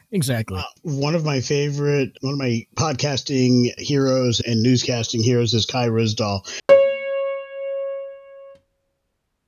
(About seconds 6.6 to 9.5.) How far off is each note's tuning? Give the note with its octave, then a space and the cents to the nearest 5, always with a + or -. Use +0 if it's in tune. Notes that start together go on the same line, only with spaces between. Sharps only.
C#5 -20